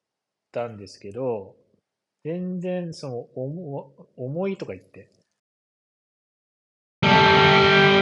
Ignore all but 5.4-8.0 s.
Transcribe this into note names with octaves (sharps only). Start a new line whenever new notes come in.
G3 A4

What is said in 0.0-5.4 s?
たんですけど、全然その重重いとか言って、